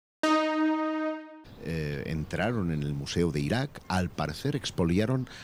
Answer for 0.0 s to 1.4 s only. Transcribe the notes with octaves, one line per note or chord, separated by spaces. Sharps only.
D#4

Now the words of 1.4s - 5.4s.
eh, entraron en el Museo de Irak, al parecer expoliaron